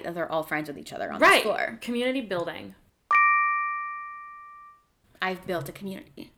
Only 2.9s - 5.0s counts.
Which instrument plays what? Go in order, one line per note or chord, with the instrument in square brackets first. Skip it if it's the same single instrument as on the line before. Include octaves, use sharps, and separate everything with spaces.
[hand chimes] D6 A#6 D7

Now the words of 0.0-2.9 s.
That they're all friends with each other on right. the floor. Community building.